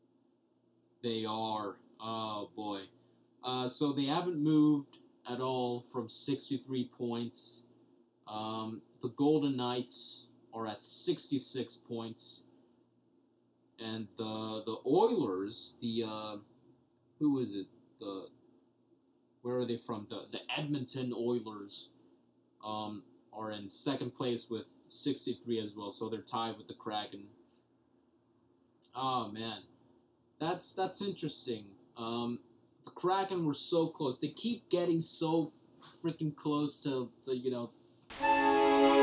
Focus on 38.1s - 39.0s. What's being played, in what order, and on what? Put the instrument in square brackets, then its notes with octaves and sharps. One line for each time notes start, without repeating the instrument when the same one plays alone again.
[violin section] C#4 E4 G#4 A5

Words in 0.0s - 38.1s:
They are. Oh boy. Uh, so they haven't moved at all from 63 points. Um, the Golden Knights are at 66 points and the the Oilers, the uh, who is it? The where are they from? The the Edmonton Oilers um, are in second place with 63 as well, so they're tied with the Kraken. Oh man, that's that's interesting. Um, the Kraken were so close. They keep getting so freaking close to, to you know